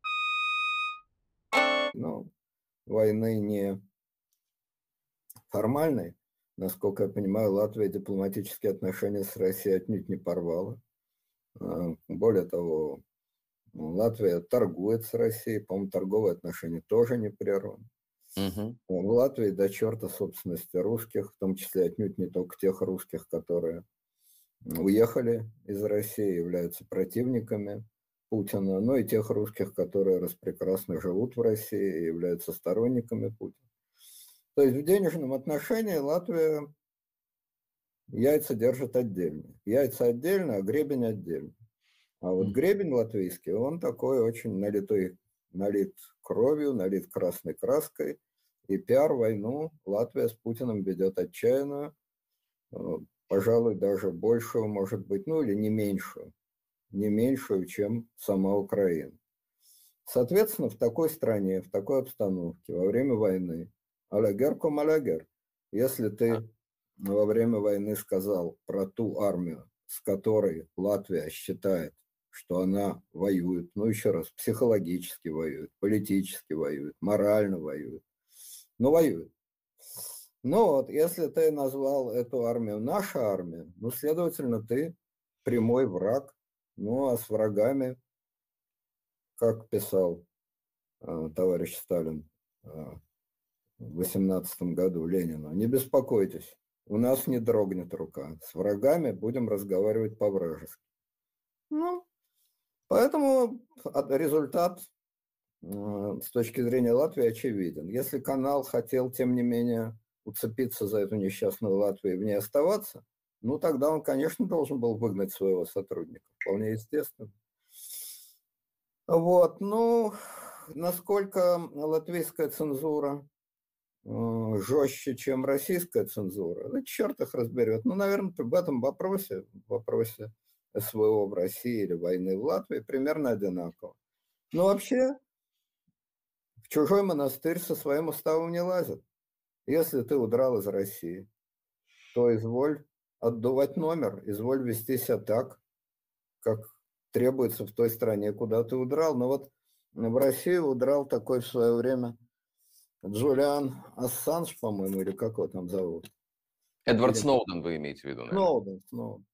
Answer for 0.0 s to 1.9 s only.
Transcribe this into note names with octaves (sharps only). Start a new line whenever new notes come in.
D#6
A3 C4 D4 C#6